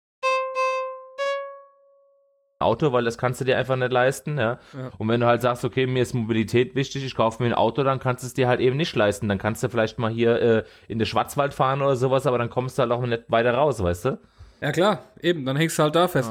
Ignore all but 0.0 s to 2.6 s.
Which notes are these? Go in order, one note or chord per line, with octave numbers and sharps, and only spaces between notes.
C5
C5
C#5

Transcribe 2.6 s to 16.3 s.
Auto, weil das kannst du dir einfach nicht leisten, ja. Ja. Und wenn du halt sagst, okay, mir ist Mobilität wichtig, ich kaufe mir ein Auto, dann kannst du es dir halt eben nicht leisten. Dann kannst du vielleicht mal hier äh, in den Schwarzwald fahren oder sowas, aber dann kommst du halt auch nicht weiter raus, weißt du? Ja klar, eben, dann hängst du halt da fest.